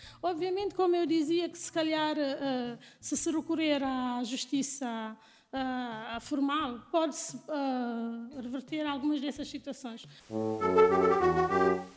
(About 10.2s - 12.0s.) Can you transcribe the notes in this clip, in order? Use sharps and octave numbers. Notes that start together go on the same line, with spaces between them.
A2
F#2 A4
A4
F#2 G4
A4
G4
E2 F#4
F#4
F#2 G4